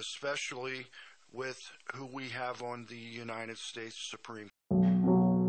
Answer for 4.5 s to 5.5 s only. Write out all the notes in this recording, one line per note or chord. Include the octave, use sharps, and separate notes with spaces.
B1
B2 F#3